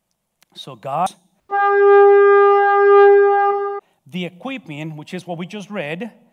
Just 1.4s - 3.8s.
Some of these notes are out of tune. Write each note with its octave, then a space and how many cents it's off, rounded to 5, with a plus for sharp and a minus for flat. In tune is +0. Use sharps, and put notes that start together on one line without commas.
G4 +45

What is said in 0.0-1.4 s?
So, God,